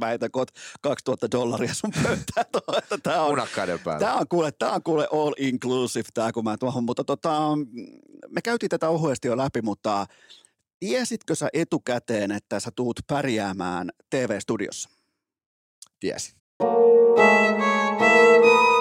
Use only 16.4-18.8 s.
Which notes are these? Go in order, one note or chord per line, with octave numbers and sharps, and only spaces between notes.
F#3 A3 A#3
G#3 A3 E5
C#5
E3 A3 A#3 E5
A#4 B4 D#6